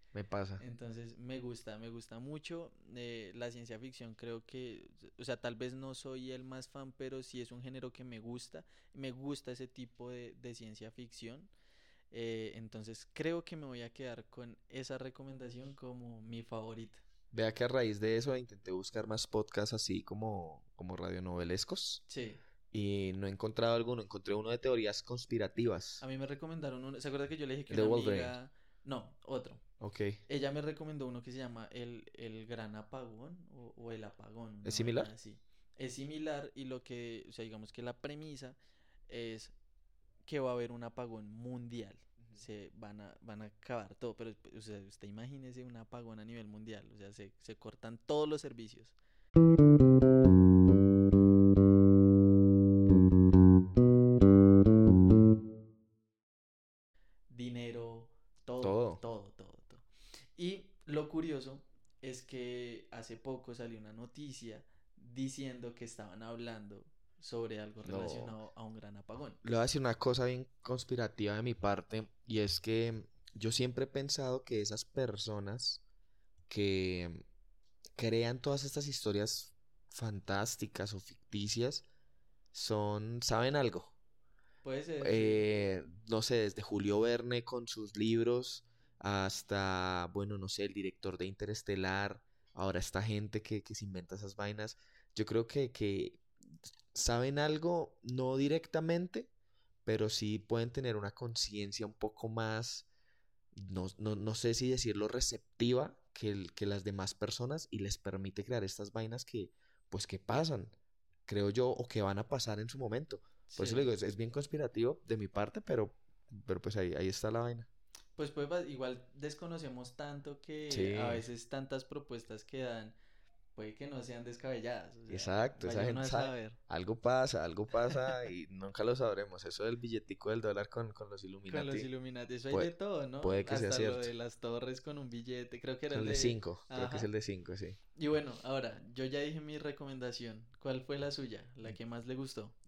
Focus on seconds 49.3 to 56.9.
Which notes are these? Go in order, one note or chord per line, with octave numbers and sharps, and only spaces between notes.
E3
D3
C3
C3
F#2
G2
G2
G2
F#2
F#2
F#2
B2
G2
A2
F#2
A2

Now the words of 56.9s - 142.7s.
dinero, todo, todo, todo, todo, todo. Y lo curioso es que hace poco salió una noticia diciendo que estaban hablando sobre algo relacionado a un gran apagón. Le voy a decir una cosa bien conspirativa de mi parte y es que yo siempre he pensado que esas personas que crean todas estas historias fantásticas o ficticias son saben algo. Puede ser. Eh, no sé, desde Julio Verne con sus libros hasta, bueno, no sé, el director de Interestelar, ahora esta gente que, que se inventa esas vainas. Yo creo que, que saben algo, no directamente, pero sí pueden tener una conciencia un poco más, no, no, no, sé si decirlo, receptiva que, que las demás personas y les permite crear estas vainas que, pues, que pasan, creo yo, o que van a pasar en su momento. Por eso le digo, es, bien conspirativo de mi parte, pero, pero pues ahí, ahí está la vaina. Pues, pues igual desconocemos tanto que a veces tantas propuestas que dan puede que no sean descabelladas. Exacto, esa gente sabe, algo pasa, algo pasa y nunca lo sabremos. Eso del billetico del dólar con, con los Illuminati. Con los Illuminati, eso hay de todo, ¿no? Puede que sea cierto. lo de las torres con un billete, creo que era el, de 5, creo que es el de 5, sí. Y bueno, ahora, yo ya dije mi recomendación. ¿Cuál fue la suya? ¿La que más le gustó?